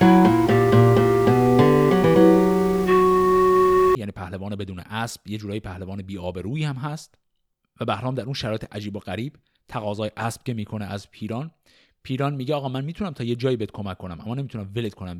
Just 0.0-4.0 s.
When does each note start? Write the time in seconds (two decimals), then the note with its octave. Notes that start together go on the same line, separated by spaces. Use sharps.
0.01 F#3 E4
0.25 A#2
0.48 A#2 G4
0.72 A#2
0.96 A#2
1.27 B2
1.59 D3
1.91 F#3
2.04 E3
2.16 F#3
2.86 F#4